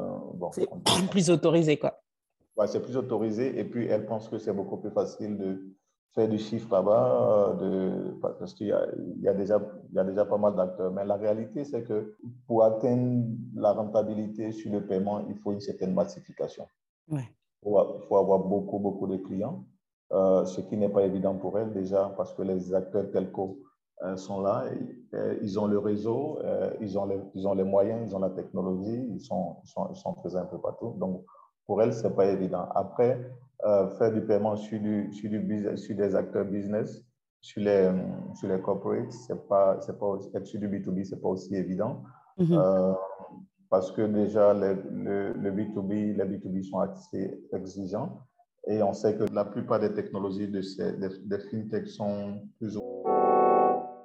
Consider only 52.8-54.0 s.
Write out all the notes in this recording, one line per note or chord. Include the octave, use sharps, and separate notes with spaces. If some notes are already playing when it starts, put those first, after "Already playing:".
Already playing: F#2 B3
E2 B2 G3 C4 F#4 A4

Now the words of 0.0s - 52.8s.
bon, c'est plus autorisé, quoi. Ouais, c'est plus autorisé, et puis elles pensent que c'est beaucoup plus facile de faire du chiffre là-bas, de, parce qu'il y, y, a déjà, y a déjà pas mal d'acteurs. Mais la réalité, c'est que pour atteindre la rentabilité sur le paiement, il faut une certaine massification. Il faut, avoir beaucoup, beaucoup de clients, euh, ce qui n'est pas évident pour elles déjà parce que les acteurs telco euh, sont là, ils ont le réseau, euh, ils, ont les, ils ont les moyens, ils ont la technologie, ils sont, ils sont, ils sont présents un peu partout. Donc, pour elles, ce n'est pas évident. Après, euh, faire du paiement sur, du, sur, du sur des acteurs business, sur les, sur les corporates, c'est pas, c'est pas sur du B2B, ce n'est pas aussi évident. Mhm. Euh, parce que déjà, les, le, le, B2B, les B2B sont assez exigeants. Et on sait que la plupart des technologies de ces, des, fintechs sont plus ou